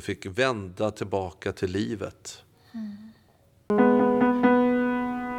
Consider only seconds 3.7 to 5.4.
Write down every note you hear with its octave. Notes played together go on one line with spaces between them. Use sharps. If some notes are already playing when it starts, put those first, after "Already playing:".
Already playing: G#3
B3
B3
B3
B3